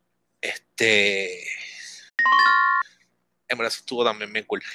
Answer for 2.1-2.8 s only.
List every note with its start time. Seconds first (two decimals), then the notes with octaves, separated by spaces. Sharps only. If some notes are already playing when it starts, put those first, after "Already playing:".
2.19 A#6
2.26 C6
2.32 C#6
2.39 A6
2.46 F6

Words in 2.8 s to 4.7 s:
Verdad, estuvo también bien cool.